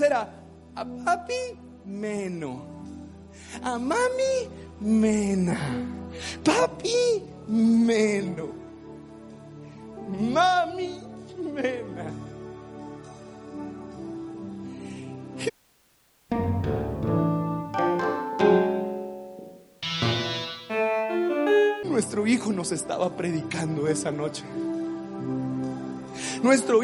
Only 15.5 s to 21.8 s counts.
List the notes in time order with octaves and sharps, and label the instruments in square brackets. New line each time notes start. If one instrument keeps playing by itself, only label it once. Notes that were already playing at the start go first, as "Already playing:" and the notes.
[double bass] G#1 F#2 [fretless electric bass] A#3
[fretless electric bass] D2 [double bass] A2 C#3
[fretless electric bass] A2 E3 [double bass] D4
[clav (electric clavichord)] F3 D4 [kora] G5
[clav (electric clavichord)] C4 D4 C5 [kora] A4
[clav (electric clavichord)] C#2 G#3 G5 [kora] F#3
[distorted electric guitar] E3
[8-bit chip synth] A#2
[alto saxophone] A3
F4
D4
G#4